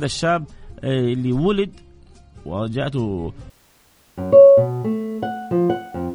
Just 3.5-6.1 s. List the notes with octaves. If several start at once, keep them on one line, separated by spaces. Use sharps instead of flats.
F#2
C#5
B2
A3
F#5
F3
F#5
F2